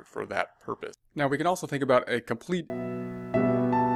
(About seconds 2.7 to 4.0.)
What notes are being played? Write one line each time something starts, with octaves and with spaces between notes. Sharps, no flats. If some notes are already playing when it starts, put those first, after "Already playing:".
Already playing: B2 F#3 B3 E5
B2 G3 B3 E5
A5